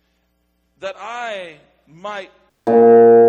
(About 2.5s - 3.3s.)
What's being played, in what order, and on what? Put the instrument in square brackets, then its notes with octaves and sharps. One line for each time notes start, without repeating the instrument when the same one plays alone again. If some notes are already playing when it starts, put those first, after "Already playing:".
[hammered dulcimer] A#2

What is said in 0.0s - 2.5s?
that I might